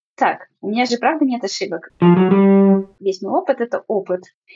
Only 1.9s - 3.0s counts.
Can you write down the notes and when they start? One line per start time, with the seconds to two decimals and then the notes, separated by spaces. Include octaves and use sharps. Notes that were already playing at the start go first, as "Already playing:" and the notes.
2.02 F3
2.17 F#3
2.31 G3